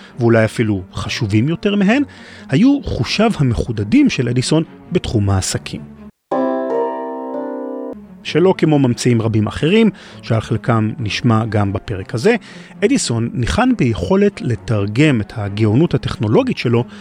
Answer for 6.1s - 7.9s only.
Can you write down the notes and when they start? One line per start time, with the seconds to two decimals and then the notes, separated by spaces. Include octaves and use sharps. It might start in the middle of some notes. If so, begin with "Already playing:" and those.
6.31 G3 C4 E4 D6
6.70 A#4 D5
7.34 D4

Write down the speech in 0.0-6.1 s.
ואולי אפילו חשובים יותר מהן, היו חושיו המחודדים של אדיסון בתחום העסקים.